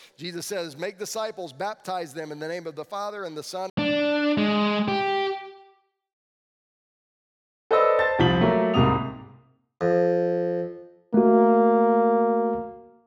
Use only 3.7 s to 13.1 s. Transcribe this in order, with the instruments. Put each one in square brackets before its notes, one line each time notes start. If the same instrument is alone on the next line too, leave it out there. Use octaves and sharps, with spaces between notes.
[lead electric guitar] D4
G#3
G4
[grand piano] A4 B4 C5 D5 D#5 E6
C5 A5 A6
C2 F3 B6 F#7
F#3 A3 A#3 A#4
C2 G#2 C3 A#3 D#6 F7
[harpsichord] F2
[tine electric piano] A3 F#4 [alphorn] A#3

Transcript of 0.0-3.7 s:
Jesus says, Make disciples, baptize them in the name of the Father and the Son